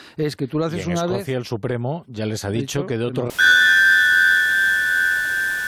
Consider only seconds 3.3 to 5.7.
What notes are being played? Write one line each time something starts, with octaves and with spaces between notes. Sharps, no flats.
F#6 G6 A6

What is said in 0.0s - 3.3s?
es que tú lo Y haces en una Escocia vez. el Supremo ya les ha dicho dicho que de otro no.